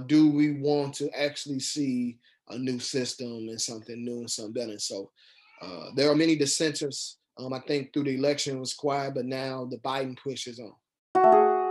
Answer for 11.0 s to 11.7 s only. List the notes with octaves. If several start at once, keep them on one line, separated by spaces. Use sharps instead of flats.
F#4
A3
G#4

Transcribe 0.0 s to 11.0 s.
do we want to actually see a new system and something new and something better? So uh, there are many dissenters. Um, I think through the election was quiet, but now the Biden push is on.